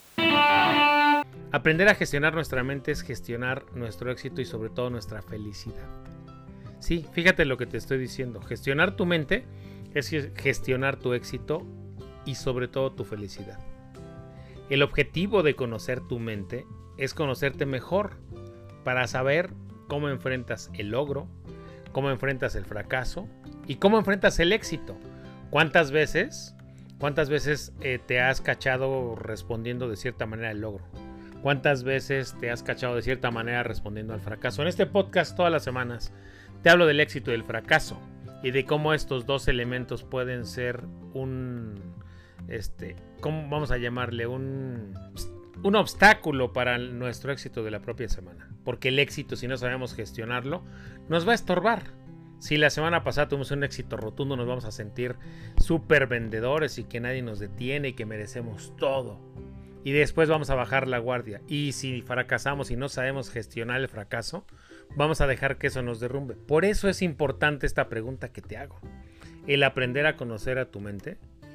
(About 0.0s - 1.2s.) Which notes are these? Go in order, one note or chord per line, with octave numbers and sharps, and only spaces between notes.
E4
D4
G4
F#4
E4
D4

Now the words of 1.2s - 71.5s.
aprender a gestionar nuestra mente es gestionar nuestro éxito y sobre todo nuestra felicidad. Sí, fíjate lo que te estoy diciendo. Gestionar tu mente es gestionar tu éxito y sobre todo tu felicidad. El objetivo de conocer tu mente es conocerte mejor para saber cómo enfrentas el logro, cómo enfrentas el fracaso y cómo enfrentas el éxito. ¿Cuántas veces, cuántas veces eh, te has cachado respondiendo de cierta manera al logro? ¿Cuántas veces te has cachado de cierta manera respondiendo al fracaso? En este podcast todas las semanas te hablo del éxito y del fracaso y de cómo estos dos elementos pueden ser un, este, ¿cómo vamos a llamarle? Un, un obstáculo para nuestro éxito de la propia semana. Porque el éxito, si no sabemos gestionarlo, nos va a estorbar. Si la semana pasada tuvimos un éxito rotundo, nos vamos a sentir súper vendedores y que nadie nos detiene y que merecemos todo. Y después vamos a bajar la guardia. Y si fracasamos y no sabemos gestionar el fracaso, vamos a dejar que eso nos derrumbe. Por eso es importante esta pregunta que te hago. El aprender a conocer a tu mente